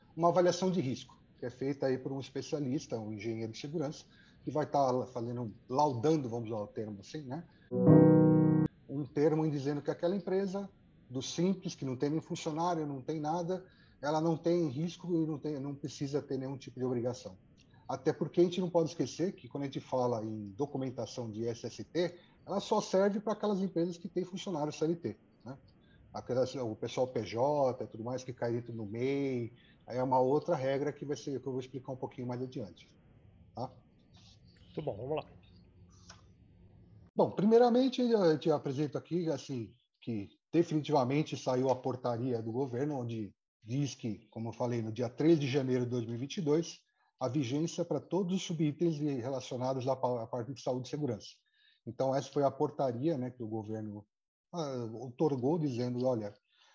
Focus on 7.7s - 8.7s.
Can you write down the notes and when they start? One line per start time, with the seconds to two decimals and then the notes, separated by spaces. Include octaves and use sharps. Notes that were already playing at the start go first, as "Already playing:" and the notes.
Already playing: B2 F#3 B3
7.86 B2 D#3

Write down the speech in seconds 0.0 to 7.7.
uma avaliação de risco, que é feita aí por um especialista, um engenheiro de segurança, que vai estar fazendo, laudando, vamos usar o termo assim, né?